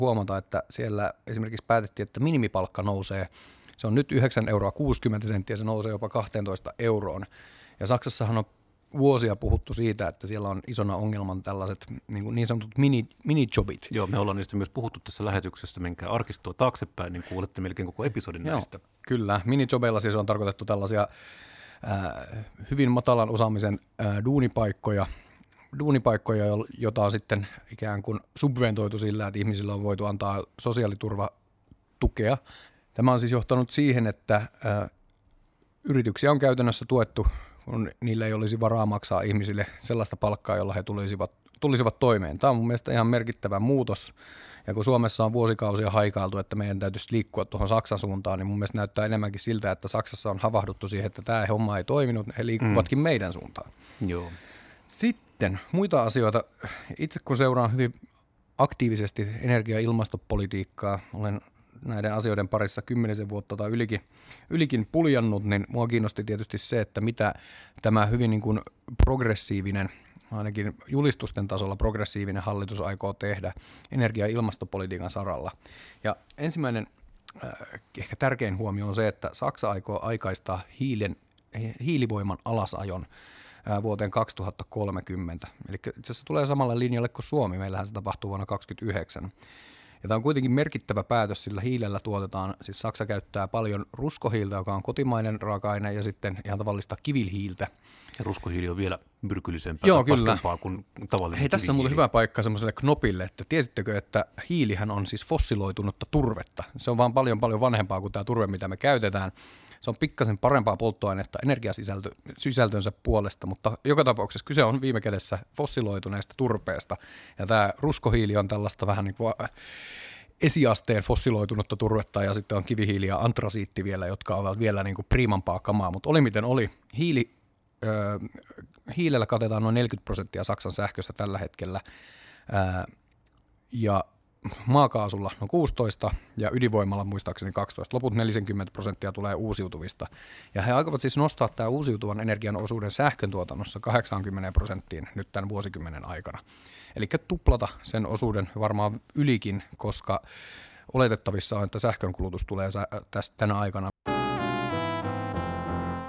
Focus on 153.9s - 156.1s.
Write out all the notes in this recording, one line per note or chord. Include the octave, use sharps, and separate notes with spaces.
C2 B2 G#3 D4 G#4
C2 B2 G#3 D4 F4
G#2 E3 B3 E4
G#2 E3 B3 C4
F1 F2 E3 C4
F1 F2 E3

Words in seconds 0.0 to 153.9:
huomata, että siellä esimerkiksi päätettiin, että minimipalkka nousee. Se on nyt 9 euroa 60 senttiä, se nousee jopa 12 euroon. Ja Saksassahan on vuosia puhuttu siitä, että siellä on isona ongelman tällaiset niin, kuin niin sanotut mini, minijobit. Joo, me ollaan niistä myös puhuttu tässä lähetyksessä, menkää arkistoa taaksepäin, niin kuulette melkein koko episodin Joo, näistä. Kyllä, minijobeilla siis on tarkoitettu tällaisia äh, hyvin matalan osaamisen äh, duunipaikkoja, duunipaikkoja, jota on sitten ikään kuin subventoitu sillä, että ihmisillä on voitu antaa sosiaaliturvatukea. Tämä on siis johtanut siihen, että äh, yrityksiä on käytännössä tuettu, kun niillä ei olisi varaa maksaa ihmisille sellaista palkkaa, jolla he tulisivat, tulisivat toimeen. Tämä on mun mielestä ihan merkittävä muutos. Ja kun Suomessa on vuosikausia haikailtu, että meidän täytyisi liikkua tuohon Saksan suuntaan, niin mun mielestä näyttää enemmänkin siltä, että Saksassa on havahduttu siihen, että tämä homma ei toiminut, he liikkuvatkin mm. meidän suuntaan. Joo. Sitten muita asioita. Itse kun seuraan hyvin aktiivisesti energia- ja ilmastopolitiikkaa, olen näiden asioiden parissa kymmenisen vuotta tai ylikin, ylikin puljannut, niin mua kiinnosti tietysti se, että mitä tämä hyvin niin kuin progressiivinen, ainakin julistusten tasolla progressiivinen hallitus aikoo tehdä energia- ja ilmastopolitiikan saralla. Ja ensimmäinen äh, ehkä tärkein huomio on se, että Saksa aikoo aikaistaa hiilen, hiilivoiman alasajon äh, vuoteen 2030. Eli itse asiassa tulee samalla linjalle kuin Suomi, meillähän se tapahtuu vuonna 2029. Ja tämä on kuitenkin merkittävä päätös, sillä hiilellä tuotetaan, siis Saksa käyttää paljon ruskohiiltä, joka on kotimainen raaka-aine, ja sitten ihan tavallista kivilhiiltä. Ja ruskohiili on vielä myrkyllisempää Joo, kyllä. kuin tavallinen Hei, tässä on muuten hyvä paikka semmoiselle knopille, että tiesittekö, että hiilihän on siis fossiloitunutta turvetta. Se on vaan paljon paljon vanhempaa kuin tämä turve, mitä me käytetään se on pikkasen parempaa polttoainetta energiasisältönsä puolesta, mutta joka tapauksessa kyse on viime kädessä fossiloituneesta turpeesta. Ja tämä ruskohiili on tällaista vähän niin kuin esiasteen fossiloitunutta turvetta ja sitten on kivihiili ja antrasiitti vielä, jotka ovat vielä niin kuin priimampaa kamaa, mutta oli miten oli. Hiili, ö, hiilellä katetaan noin 40 prosenttia Saksan sähköstä tällä hetkellä. Ja maakaasulla no 16 ja ydinvoimalla muistaakseni 12. Loput 40 prosenttia tulee uusiutuvista. Ja he aikovat siis nostaa tämä uusiutuvan energian osuuden sähkön tuotannossa 80 prosenttiin nyt tämän vuosikymmenen aikana. Eli tuplata sen osuuden varmaan ylikin, koska oletettavissa on, että sähkön kulutus tulee tästä tänä aikana